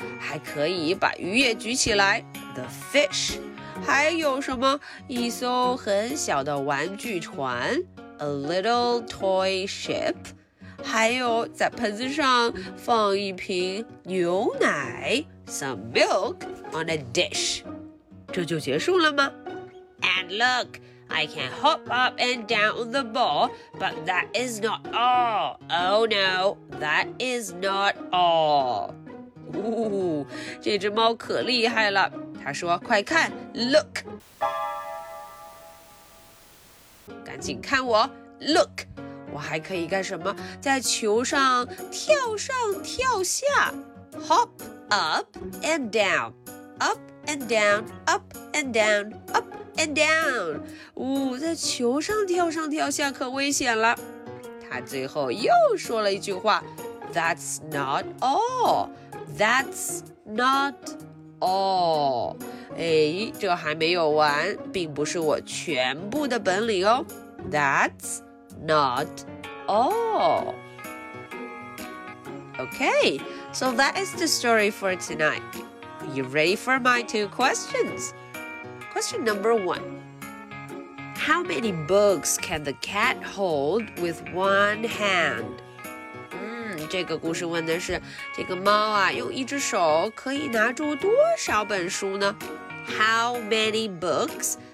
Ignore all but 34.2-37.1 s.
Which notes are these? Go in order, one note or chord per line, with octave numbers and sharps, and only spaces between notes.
D5 E5 G#5 A#5 C6 D6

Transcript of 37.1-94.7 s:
赶紧看我，look，我还可以干什么？在球上跳上跳下，hop up and down，up and down，up and down，up and down。呜，在球上跳上跳下可危险了。他最后又说了一句话：“That's not all. That's not all.” 哎，这还没有完，并不是我全部的本领哦。That's not all. Okay, so that is the story for tonight. Are you ready for my two questions? Question number one How many books can the cat hold with one hand? 嗯，这个故事问的是这个猫啊，用一只手可以拿住多少本书呢？How many books